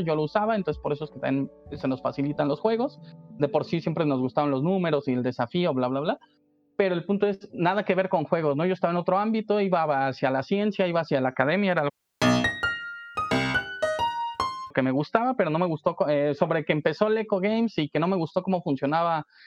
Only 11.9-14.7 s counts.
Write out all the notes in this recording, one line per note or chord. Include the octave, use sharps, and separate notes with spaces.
B1
A#6
F6
D#6
C2
F#6
D#5
A#5
C6